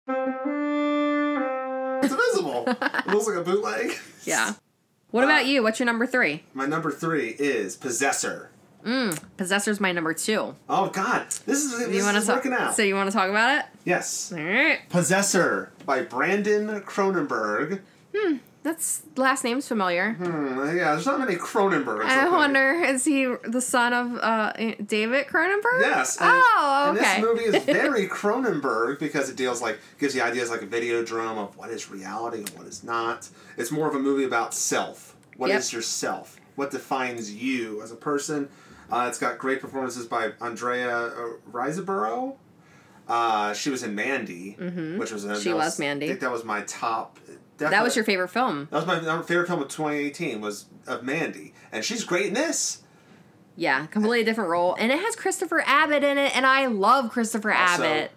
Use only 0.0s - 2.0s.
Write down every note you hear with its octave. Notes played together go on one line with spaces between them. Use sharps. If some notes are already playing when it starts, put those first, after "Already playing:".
C4
C4
D4
C4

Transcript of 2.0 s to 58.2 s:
it's invisible. it looks like a bootleg. Yeah. What Uh, about you? What's your number three? My number three is Possessor. Mm, Possessor's my number two. Oh God, this is this You want is to talk? working out. So you want to talk about it? yes, All right. Possessor by Brandon Cronenberg. That's last name's familiar. Hmm, yeah, there's not many Cronenbergs. I wonder, is he the son of uh, David Cronenberg? Yes. and- Oh, And okay. this movie is very Cronenberg because it deals like gives you ideas like a Videodrome of what is reality and what is not. It's more of a movie about self. What is Yep. yourself? What defines you as a person? Uh, it's got great performances by Andrea uh, Riseborough. Uh, she was in Mandy, which was a, Mm-hmm. She was Mandy. I think that was my top. That was your favorite film. That was my favorite film of 2018 was of Mandy, and she's great in this. Yeah, completely different role. And it has Christopher Abbott in it, and I love Christopher Also, Abbott.